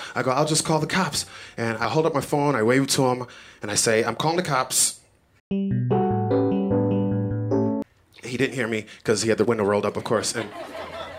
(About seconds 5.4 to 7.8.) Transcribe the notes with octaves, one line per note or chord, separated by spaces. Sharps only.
G3
B2
G3 F#4 A4
A2
C#4 G4 B4
G3
A2 B3 D4
G3
A2
A2
A3 C#4 G4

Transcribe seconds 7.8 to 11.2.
He didn't hear me because he had the window rolled up, of course. And,